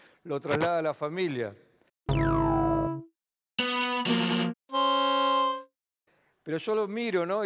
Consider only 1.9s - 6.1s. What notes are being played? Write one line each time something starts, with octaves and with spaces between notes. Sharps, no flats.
G#1 C#3 E4
B3
F3 F#3 A#3
C#4 C5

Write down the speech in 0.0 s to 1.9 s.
lo traslada a la familia.